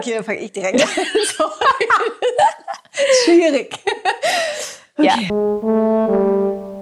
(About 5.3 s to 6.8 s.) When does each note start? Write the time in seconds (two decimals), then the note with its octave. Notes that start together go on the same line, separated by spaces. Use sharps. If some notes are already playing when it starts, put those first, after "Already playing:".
Already playing: G#3
5.63 A3
6.08 G3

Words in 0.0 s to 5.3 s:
Okay, fange ich direkt an Schwierig. Okay,